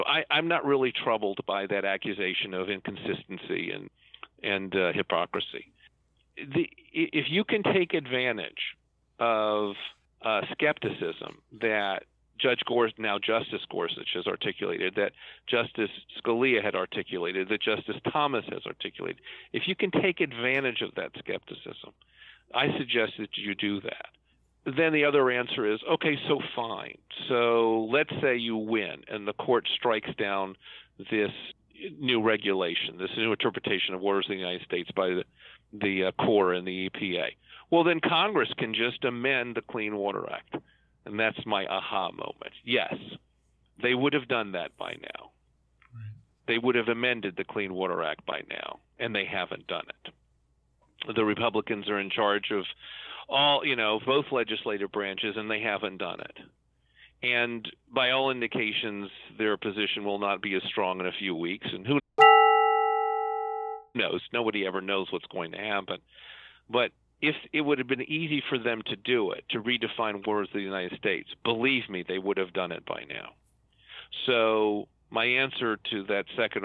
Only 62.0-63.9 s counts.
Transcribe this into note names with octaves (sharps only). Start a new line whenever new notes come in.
A4 G5 G#5 E6 B6 F7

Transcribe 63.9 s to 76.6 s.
knows? Nobody ever knows what's going to happen. But if it would have been easy for them to do it, to redefine waters of the United States, believe me, they would have done it by now. So my answer to that second